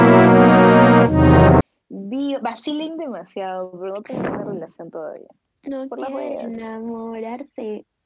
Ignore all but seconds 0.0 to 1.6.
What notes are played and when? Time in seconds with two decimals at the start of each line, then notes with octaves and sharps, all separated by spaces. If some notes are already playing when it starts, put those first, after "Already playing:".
Already playing: B2 F#3 A#3 E4
0.24 D#4
1.05 E2 C3 D#3 F#3 D#4